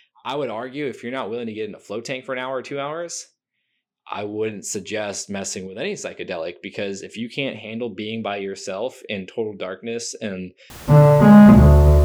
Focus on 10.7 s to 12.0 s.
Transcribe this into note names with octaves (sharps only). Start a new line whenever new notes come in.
D3
G#3
D2